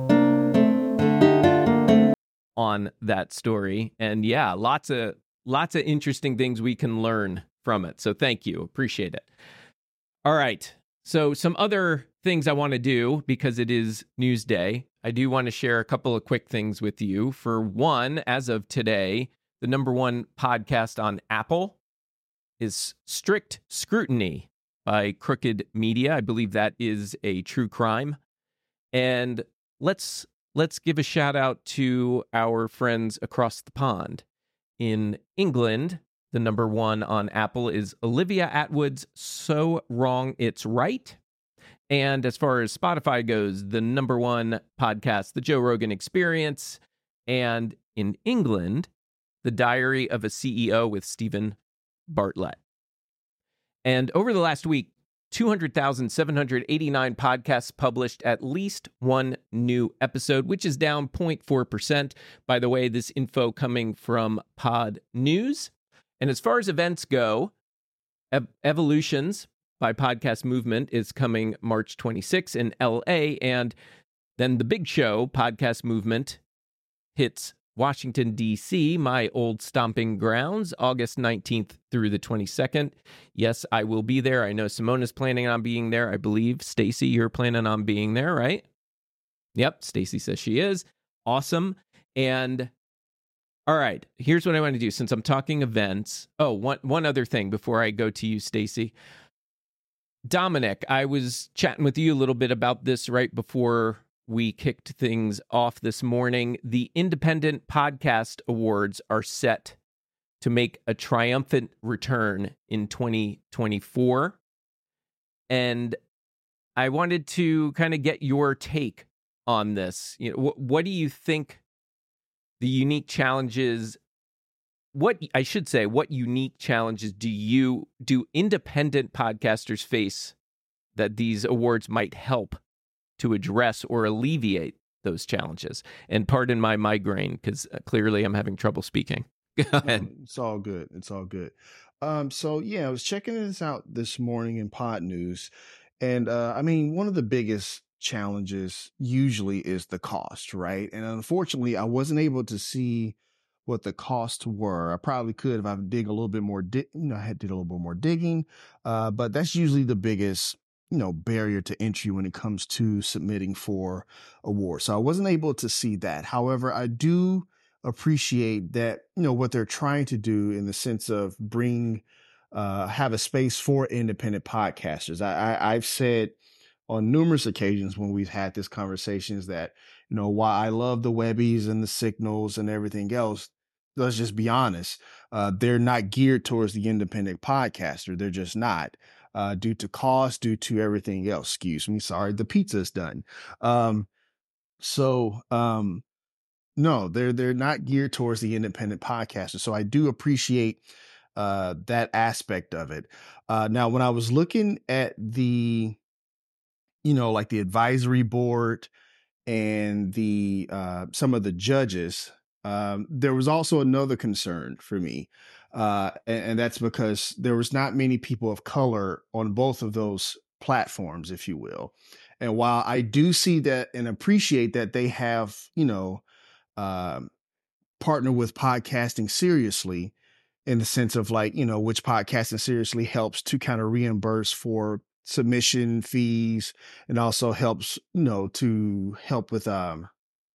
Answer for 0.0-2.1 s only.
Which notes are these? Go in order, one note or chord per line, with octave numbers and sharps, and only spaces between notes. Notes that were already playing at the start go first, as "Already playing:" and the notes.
Already playing: C3
A#3 D4
A3 C4
D3 A3
D#4 G4
D4 F4
A#3
A3 C4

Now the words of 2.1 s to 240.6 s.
on that story. And yeah, lots of lots of interesting things we can learn from it. So thank you. Appreciate it. All right. So some other things I want to do because it is news day. I do want to share a couple of quick things with you. For one, as of today, the number one podcast on Apple is Strict Scrutiny by Crooked Media. I believe that is a true crime. And let's let's give a shout out to our friends across the pond. In England, the number one on Apple is Olivia Attwood's So Wrong It's Right. And as far as Spotify goes, the number one podcast, The Joe Rogan Experience. And in England, The Diary of a CEO with Steven Bartlett. And over the last week, 200,789 podcasts published at least one new episode, which is down 0.4%. By the way, this info coming from Pod News. And as far as events go, Ev- Evolutions by Podcast Movement is coming March 26 in LA. And then the big show, Podcast Movement, hits Washington, D.C., my old stomping grounds, August 19th through the 22nd. Yes, I will be there. I know Simona's planning on being there. I believe, Stacy, you're planning on being there, right? Yep, Stacy says she is. Awesome. And all right, here's what I want to do since I'm talking events. Oh, one one other thing before I go to you, Stacy. Dominic, I was chatting with you a little bit about this right before we kicked things off this morning. The Independent Podcast Awards are set to make a triumphant return in 2024. And I wanted to kind of get your take on this. You know, what, what do you think the unique challenges what I should say, what unique challenges do you do independent podcasters face that these awards might help to address or alleviate those challenges? And pardon my migraine because clearly I'm having trouble speaking. Go ahead. It's all good. It's all good. Um, so yeah, I was checking this out this morning in Podnews, and uh, I mean, one of the biggest challenges usually is the cost, right? And unfortunately, I wasn't able to see what the costs were. I probably could if I dig a little bit more, di- you know, I had did a little bit more digging. Uh, but that's usually the biggest, you know, barrier to entry when it comes to submitting for awards. So I wasn't able to see that. However, I do appreciate that, you know, what they're trying to do in the sense of bring, uh, have a space for independent podcasters. I, I I've said, on numerous occasions when we've had this conversations that, you know, while I love the Webbies and the signals and everything else, let's just be honest, uh, they're not geared towards the independent podcaster. They're just not, uh, due to cost, due to everything else. Excuse me. Sorry. The pizza is done. Um, so, um, no, they're, they're not geared towards the independent podcaster. So I do appreciate, uh, that aspect of it. Uh, now when I was looking at the, you know, like the advisory board and the, uh, some of the judges, um, there was also another concern for me. Uh, and, and, that's because there was not many people of color on both of those platforms, if you will. And while I do see that and appreciate that they have, you know, um, partner with podcasting seriously in the sense of like, you know, which podcasting seriously helps to kind of reimburse for submission fees and also helps, you know, to help with, um,